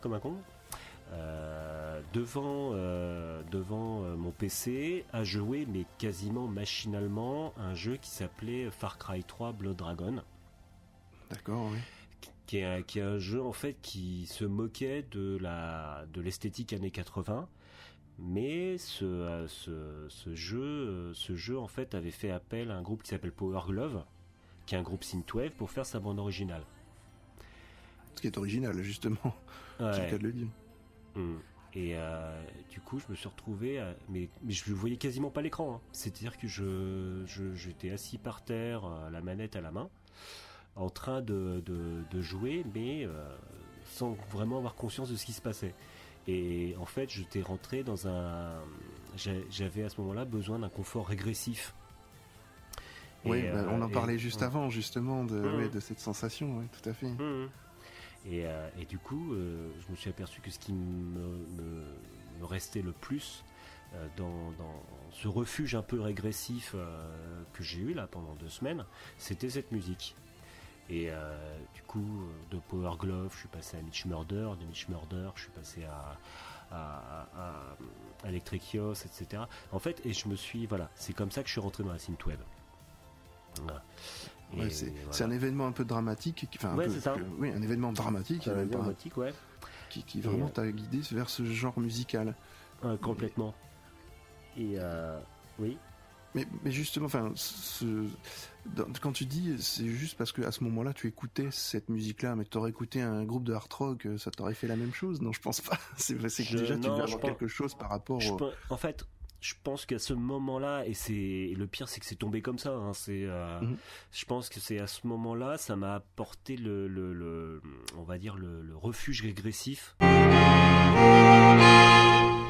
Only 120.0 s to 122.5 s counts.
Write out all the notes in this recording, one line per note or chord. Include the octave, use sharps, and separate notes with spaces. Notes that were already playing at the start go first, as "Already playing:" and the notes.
Already playing: F2 C#3 F3 G4
F4 G#4
A#2 F3 A#3 G4 A#4
F4 G#4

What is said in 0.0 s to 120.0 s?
comme un con, devant, devant mon PC, à jouer, mais quasiment machinalement, un jeu qui s'appelait Far Cry 3 Blood Dragon, d'accord oui qui est, un, qui est un jeu en fait qui se moquait de la, de l'esthétique années 80. Mais ce, euh, ce, ce jeu, euh, ce jeu en fait avait fait appel à un groupe qui s'appelle Power Glove, qui est un groupe synthwave pour faire sa bande originale. ce qui est original justement c'est le Ouais. cas de le dire Mm. Et euh, du coup, je me suis retrouvé, à- mais, mais je voyais quasiment pas l'écran. hein. C'est-à-dire que je, j'étais assis par terre, la manette à la main, en train de, de, de jouer, mais euh, sans vraiment avoir conscience de ce qui se passait. Et en fait, j'étais rentré dans un. j'a- J'avais à ce moment-là besoin d'un confort régressif. Oui, bah, euh, on en et- parlait juste avant, justement, de, ouais, de cette sensation, oui, tout à fait. Et, euh, et du coup, euh, je me suis aperçu que ce qui me, me- me restait le plus euh, dans, dans ce refuge un peu régressif euh, que j'ai eu là pendant deux semaines, c'était cette musique. Et euh, du coup, euh, de Power Glove, je suis passé à Mitch Murder, de Mitch Murder, je suis passé à, à, à- à Electric etc. En fait, et je me suis, voilà, c'est comme ça que je suis rentré dans la synthwave. Voilà. Ouais, c'est voilà. un événement un peu dramatique, enfin, un Ouais, peu- ça. oui, un événement dramatique, bien, pas- Motique, ouais. qui, vraiment euh, t'a guidé vers ce genre musical. Complètement. Et euh, oui. Mais, mais justement, enfin, ce- dans- quand tu dis, c'est juste parce que à ce moment-là, tu écoutais cette musique-là, mais t'aurais écouté un groupe de hard rock, euh, ça t'aurait fait la même chose Non, je pense pas. C'est que déjà, tu non, avoir pense- quelque chose par rapport Je au... en fait, je pense qu'à ce moment-là, et c'est le pire, c'est que c'est tombé comme ça. hein, c'est, euh, Mhm. je pense que c'est à ce moment-là, ça m'a apporté le, le, le- on va dire le, le refuge régressif